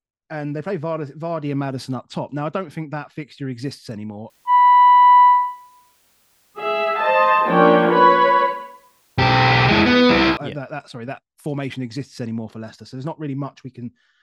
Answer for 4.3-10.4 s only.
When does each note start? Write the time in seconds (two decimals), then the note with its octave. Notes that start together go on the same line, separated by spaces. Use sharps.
4.47 B5
6.59 G#4 E5
6.99 C5 D#5 A5
7.47 F3 A#3 C#4 D4 C#5 G5
7.88 B4 C#5 B5
9.18 B1 G4
9.68 G#3 E4
9.86 B3
10.09 G3 E4